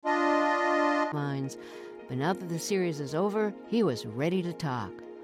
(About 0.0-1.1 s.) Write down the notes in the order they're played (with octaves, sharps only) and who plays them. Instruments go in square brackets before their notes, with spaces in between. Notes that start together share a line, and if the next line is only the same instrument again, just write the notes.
[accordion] D4 F4 D#5